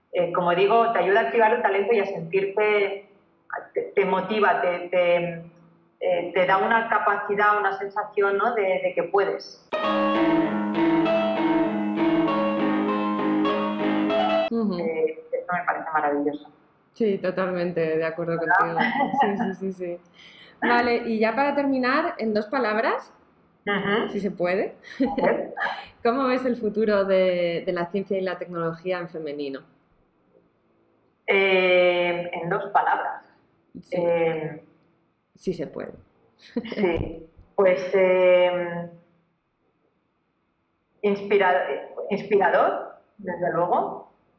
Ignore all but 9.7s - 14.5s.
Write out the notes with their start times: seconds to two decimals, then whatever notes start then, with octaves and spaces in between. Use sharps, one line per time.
9.74 D#5
9.83 G#2 C#5
10.14 E3 A3 D#4
10.45 G#2
10.75 E3 A3 D#4
11.05 G#2 E5
11.36 E3 A3 D#4
11.66 G#2
11.97 E3 A3 D#4
12.27 G#2 C#5
12.57 D#3 G#3 C4
12.88 G#2 C5
13.19 D#3 G#3 C4
13.45 C#5
13.48 G#2 D#5
13.79 D#3 G#3 C4
14.10 G#2 E5
14.19 F#5
14.29 E5